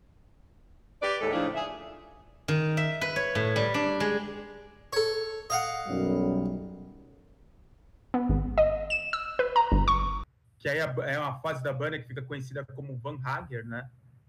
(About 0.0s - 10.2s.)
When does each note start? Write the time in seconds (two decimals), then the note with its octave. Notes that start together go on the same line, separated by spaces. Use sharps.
1.02 G4 B4 D5
1.21 D#2 A2 G#3 A4
1.33 A2 C#3 F3 D4 D#4
1.55 G#4 E5
2.48 D#3
2.77 E5
3.01 B4
3.16 C#5
3.35 A2
3.56 G3
3.74 D4
4.00 G#3
4.93 A4 C#5
5.50 D#5 F5 F#5
5.87 B1 F#2 G3
8.14 B3
8.29 G#1
8.58 D#5
8.90 E7
9.13 E6
9.39 B4
9.56 A#5
9.72 G1
9.88 C#6